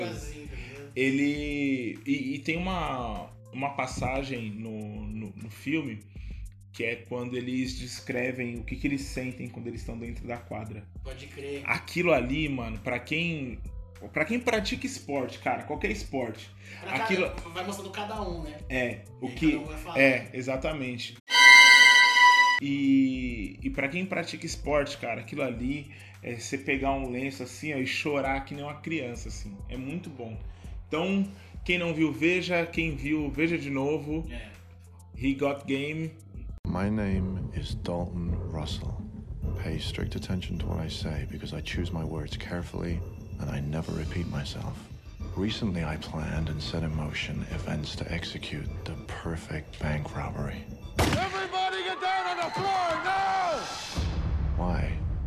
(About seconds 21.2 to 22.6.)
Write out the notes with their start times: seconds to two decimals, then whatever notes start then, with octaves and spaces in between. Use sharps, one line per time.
21.32 B5 F#6 G6 B6 C7
22.04 B5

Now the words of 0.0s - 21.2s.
mesmo. Assim, tá? Ele. E, e tem uma, uma passagem no, no, no filme que é quando eles descrevem o que, que eles sentem quando eles estão dentro da quadra. Pode crer. Aquilo ali, mano, pra quem. Pra quem pratica esporte, cara, qualquer esporte. Pra Aquilo- cada- vai mostrando cada um, né? É, o E que. cada um. É, exatamente.